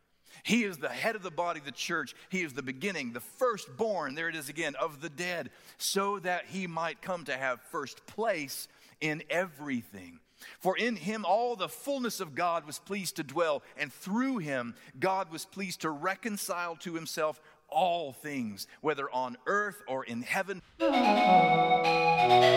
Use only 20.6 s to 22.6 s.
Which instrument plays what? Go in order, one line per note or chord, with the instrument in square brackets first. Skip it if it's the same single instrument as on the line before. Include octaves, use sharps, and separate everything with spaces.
[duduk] E4 [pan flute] C#5
[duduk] C#4 [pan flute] F#5
[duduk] B3
[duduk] G#3 [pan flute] G#5
[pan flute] F#5
[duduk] F#3
E3
E3
[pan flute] G#5
[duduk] B2 [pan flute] F#5
[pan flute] F#5
E5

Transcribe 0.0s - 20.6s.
He is the head of the body, the church. He is the beginning, the firstborn, there it is again, of the dead, so that he might come to have first place in everything. For in him all the fullness of God was pleased to dwell, and through him God was pleased to reconcile to himself all things, whether on earth or in heaven,